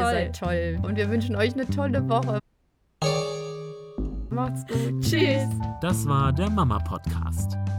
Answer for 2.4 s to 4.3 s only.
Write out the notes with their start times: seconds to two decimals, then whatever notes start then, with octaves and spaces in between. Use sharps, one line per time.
3.02 D#3 G#4 C#5 D5
3.98 G#1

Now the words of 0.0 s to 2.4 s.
Ihr seid toll. Und wir wünschen euch eine tolle Woche.